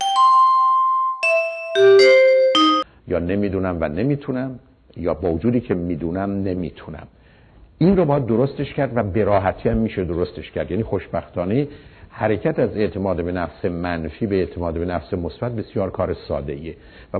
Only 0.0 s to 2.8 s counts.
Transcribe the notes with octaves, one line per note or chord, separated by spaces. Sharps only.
G5
C6
E5
G4
C5
D#4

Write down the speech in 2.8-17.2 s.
یا نمی‌دونم و نمی‌تونم یا با وجودی که می‌دونم نمی‌تونم. این رو باید درستش کرد و به هم میشه درستش کرد. یعنی خوشبختانه حرکت از اعتماد به نفس منفی به اعتماد به نفس مثبت بسیار کار ساده ایه و